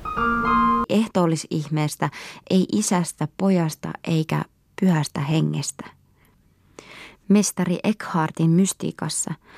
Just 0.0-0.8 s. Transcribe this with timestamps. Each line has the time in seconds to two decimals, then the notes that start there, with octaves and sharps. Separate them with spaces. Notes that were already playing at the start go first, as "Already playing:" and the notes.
0.05 D#6
0.16 A#3 D6 F6
0.43 A#3 C6 D#6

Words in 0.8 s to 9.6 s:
ehtoollisihmeestä, ei isästä, pojasta eikä pyhästä hengestä. Mestari Eckhartin mystiikassa